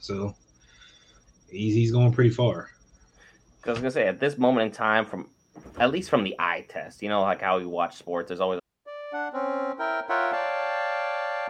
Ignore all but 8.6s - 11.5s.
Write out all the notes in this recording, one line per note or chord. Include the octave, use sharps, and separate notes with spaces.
D5
D4 F#5
C4 C#4
E4 A#4 G5
F4 A#4 C#5 E5 F#5 G5
C#5 D5 F5 G5 A5